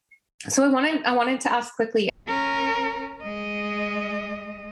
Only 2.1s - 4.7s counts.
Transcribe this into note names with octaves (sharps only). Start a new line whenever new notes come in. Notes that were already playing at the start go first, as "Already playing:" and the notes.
C#4 A#4
G#3 D#5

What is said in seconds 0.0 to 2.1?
So I wanted I wanted to ask quickly.